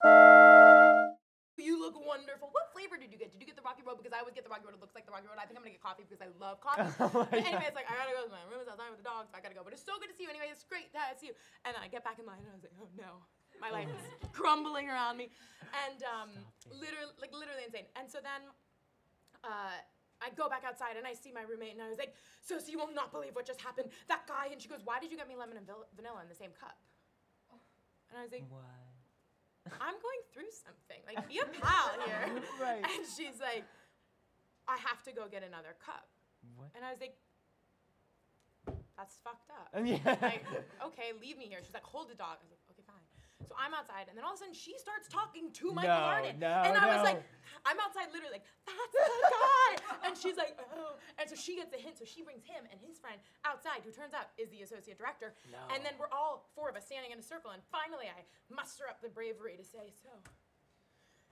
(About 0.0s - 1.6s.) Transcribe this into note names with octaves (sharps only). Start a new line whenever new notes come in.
A3 D#4 E5 F5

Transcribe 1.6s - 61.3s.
You look wonderful. What flavor did you get? Did you get the Rocky Road? Because I always get the Rocky Road. It looks like the Rocky Road. I think I'm gonna get coffee because I love coffee. but anyway, it's like, I gotta go to my room. It's outside with the dogs. I gotta go. But it's so good to see you. Anyway, it's great to see you. And then I get back in line and I was like, oh no. My life is crumbling around me. And um, literally, like literally insane. And so then uh, I go back outside and I see my roommate and I was like, so, so you will not believe what just happened. That guy, and she goes, why did you get me lemon and vanilla in the same cup? And I was like, What? I'm going through something. Like, be a pal here. Right. And she's like, I have to go get another cup. What? And I was like, that's fucked up. Yeah. Like, okay, leave me here. She's like, hold the dog. I was like. So I'm outside, and then all of a sudden she starts talking to Michael No, Arden. no, and I was like, I'm outside literally like, that's the guy. and she's like, oh. And so she gets a hint. So she brings him and his friend outside, who turns out is the associate director. No. And then we're all four of us standing in a circle. And finally, I muster up the bravery to say, so,